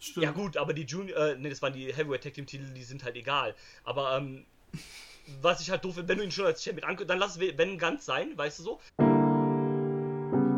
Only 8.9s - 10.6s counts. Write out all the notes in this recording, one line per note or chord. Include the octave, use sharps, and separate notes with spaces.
D3 G3 A#3 E4
C#3 G3 B3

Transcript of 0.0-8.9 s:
Stimmt. Ja gut, aber die Junior, äh, ne, das waren die Heavyweight Tag Team Titel, die sind halt egal. Aber ähm, was ich halt doof finde, wenn du ihn schon als Champion ankündigst, dann lass es wenn ganz sein, weißt du so.